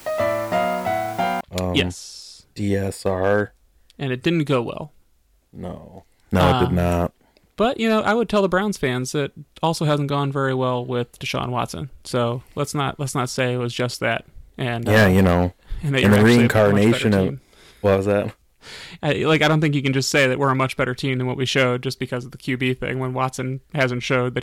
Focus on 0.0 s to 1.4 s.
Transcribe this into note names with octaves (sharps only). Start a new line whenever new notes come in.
D#5
A2 D5 E5
F#3 B3 D#5 F5
A2 E5 F#5
F#3 B3 F5 G5